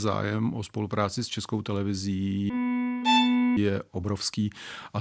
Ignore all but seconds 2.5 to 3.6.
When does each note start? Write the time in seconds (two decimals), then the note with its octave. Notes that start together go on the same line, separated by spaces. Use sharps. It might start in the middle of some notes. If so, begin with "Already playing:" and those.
Already playing: B3
3.05 B3 A5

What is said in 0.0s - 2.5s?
zájem o spolupráci s českou televizí